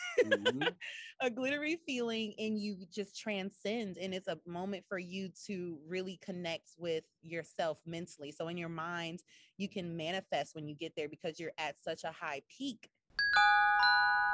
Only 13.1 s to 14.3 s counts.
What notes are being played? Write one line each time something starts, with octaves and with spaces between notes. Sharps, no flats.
G#6
G#5 D#6 F#6
B5 F#6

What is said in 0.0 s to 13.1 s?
mm-hmm. a glittery feeling and you just transcend and it's a moment for you to really connect with yourself mentally so in your mind you can manifest when you get there because you're at such a high peak